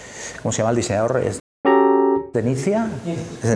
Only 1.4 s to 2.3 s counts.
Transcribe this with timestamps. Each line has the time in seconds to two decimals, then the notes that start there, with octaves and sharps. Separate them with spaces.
1.65 C#4 F#4 G4 A4 A#5